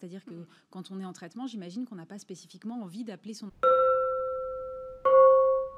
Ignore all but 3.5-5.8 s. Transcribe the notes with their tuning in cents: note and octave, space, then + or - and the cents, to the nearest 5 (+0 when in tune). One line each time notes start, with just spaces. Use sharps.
C5 -20 E6 +35
C5 +15 C#6 +0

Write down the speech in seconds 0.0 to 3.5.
C'est-à-dire que quand on est en traitement, j'imagine qu'on n'a pas spécifiquement envie d'appeler son